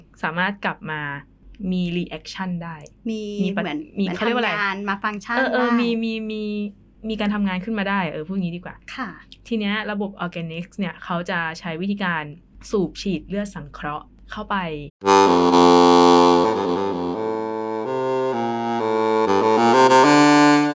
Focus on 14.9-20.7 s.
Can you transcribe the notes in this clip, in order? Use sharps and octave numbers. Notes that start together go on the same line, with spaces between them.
G2
F2
F2
A2
G2
F2
G2
F2
A2
C3
A#2
A2
G2
A2
A#2
C3
C3
D3